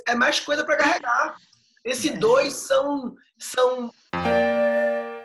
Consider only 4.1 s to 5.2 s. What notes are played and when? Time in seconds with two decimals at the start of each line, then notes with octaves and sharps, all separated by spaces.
4.13 F2
4.25 A#3 D5 G5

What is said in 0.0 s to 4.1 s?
É mais coisa para carregar. Esse dois são, são